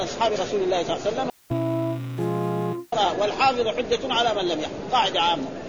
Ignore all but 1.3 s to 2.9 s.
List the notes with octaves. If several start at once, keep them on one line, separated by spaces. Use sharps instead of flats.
B2 C#4 E4
F3 G#3 F4 G#4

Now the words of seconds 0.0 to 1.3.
أصحاب رسول الله صلى الله عليه وسلم